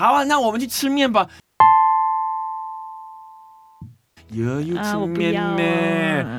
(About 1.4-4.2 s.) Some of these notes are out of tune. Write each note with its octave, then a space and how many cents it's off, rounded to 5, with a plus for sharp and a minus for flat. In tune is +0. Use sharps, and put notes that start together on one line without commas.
A5 +0 C6 +0